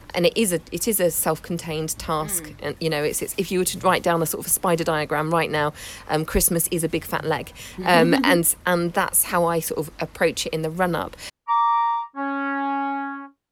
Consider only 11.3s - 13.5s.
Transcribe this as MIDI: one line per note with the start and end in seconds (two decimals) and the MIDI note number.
11.48 12.00 82
11.48 12.00 86
12.16 13.25 61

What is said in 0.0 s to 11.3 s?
and it is a it is a self-contained task. And you know it's, it's if you were to write down a sort of a spider diagram right now um, christmas is a big fat leg. Um, and and that's how i sort of approach it in the run up